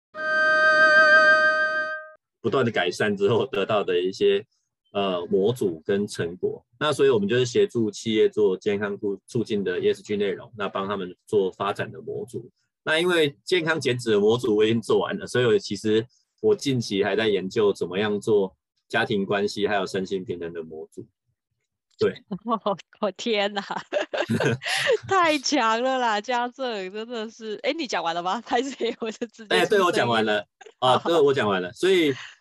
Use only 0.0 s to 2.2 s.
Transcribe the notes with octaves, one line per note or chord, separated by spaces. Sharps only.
D#5 G6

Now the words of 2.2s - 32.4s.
不断的改善之后得到的一些。呃，模组跟成果，那所以我们就是协助企业做健康促促进的 ESG 内容，那帮他们做发展的模组。那因为健康减脂的模组我已经做完了，所以我其实我近期还在研究怎么样做家庭关系还有身心平衡的模组。对， 我我天哪，太强了啦！家政真的是，哎、欸，你讲完了吗？还是我就直接？哎、欸，对我讲完了啊，对我讲完了，所以。